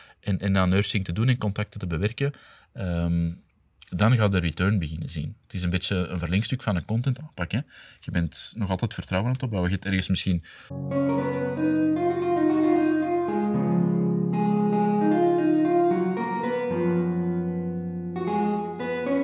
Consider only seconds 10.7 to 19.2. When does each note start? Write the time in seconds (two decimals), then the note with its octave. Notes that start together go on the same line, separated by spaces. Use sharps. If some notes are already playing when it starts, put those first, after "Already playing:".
Already playing: F#2 C#3 F#3
10.91 C#4 C#5
11.09 A#4
11.18 B3 B4
11.57 D#4
11.96 F4
12.10 F#4
12.22 F4
12.36 D#4
12.50 F#4
12.63 F4
12.76 D#4
13.02 F4
13.28 G#3 G#4
13.54 C#3 F3 B3
14.33 G#3 G#4
14.72 G#3 G#4
15.01 D#4
15.11 F4
15.38 D#4
15.65 F4
15.91 F#3 F#4
16.17 A#3 A#4
16.43 B3 B4
16.70 F#2 F3 B3
18.16 F#4
18.27 G#3 G#4
18.79 B3 B4
19.06 C#4 C#5